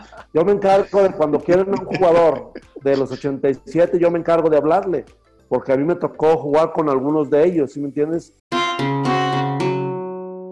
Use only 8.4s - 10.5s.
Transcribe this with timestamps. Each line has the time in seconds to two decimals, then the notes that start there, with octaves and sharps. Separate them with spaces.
8.52 C4 F4
8.79 C#3
9.05 C4 F#4
9.33 C#3
9.60 F#3